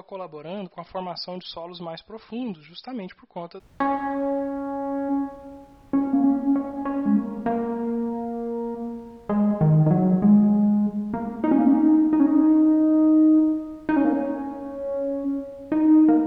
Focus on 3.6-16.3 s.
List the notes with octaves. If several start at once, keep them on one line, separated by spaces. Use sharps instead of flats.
C#4
C#4
A#3
C#4
C#4
C#4
G#3
A#3
A#3
G#3
D#3
D#3
F#3
G#3
A#3
D#4
C#4
A#3
C#4
D#4
D#4
C#4
D#4
D#4
C#4
A#3
C#4
D#4
A#3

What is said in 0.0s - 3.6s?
colaborando com a formação de solos mais profundos, justamente por conta